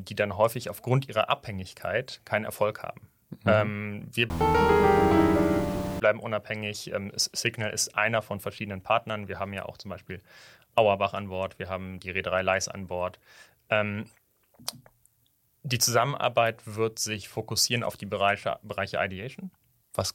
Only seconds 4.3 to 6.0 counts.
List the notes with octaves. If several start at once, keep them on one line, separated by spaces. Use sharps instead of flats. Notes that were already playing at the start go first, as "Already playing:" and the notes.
Already playing: E2
D#3 A4
A#4
G3
G#4
G3 G4
F#2 E4
E4
D#3 D#4
F#2 D4
A#2
A#2